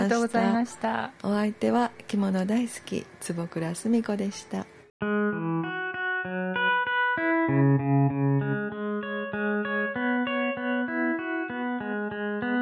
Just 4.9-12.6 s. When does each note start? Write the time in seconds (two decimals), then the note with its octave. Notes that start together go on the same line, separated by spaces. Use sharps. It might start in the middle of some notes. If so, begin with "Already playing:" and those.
5.02 G#3
5.33 E3
5.64 F#4
5.94 F#4
6.25 F#3
6.56 B4
6.87 B4
7.17 E4
7.49 C#3
7.79 C#3
8.10 C#3
8.41 G#3
8.72 G#3
9.03 C#5
9.33 G#3
9.65 C#5
9.96 B3
10.27 C#5
10.57 B3
10.88 E4
11.19 F#4
11.50 B3
11.80 G#3
12.11 G#3
12.42 B3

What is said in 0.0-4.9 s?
ありがとうございました。お相手は着物大好き坪倉澄子でした